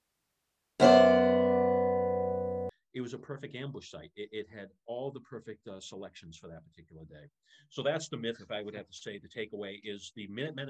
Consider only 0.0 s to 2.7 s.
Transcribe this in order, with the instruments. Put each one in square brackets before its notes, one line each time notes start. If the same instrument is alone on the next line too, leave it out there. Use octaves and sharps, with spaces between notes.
[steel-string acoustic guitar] F#2 B3 C5 D5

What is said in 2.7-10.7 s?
It was a perfect ambush site. It, it had all the perfect uh, selections for that particular day. So that's the myth, if I would have to say, the takeaway is the Minutemen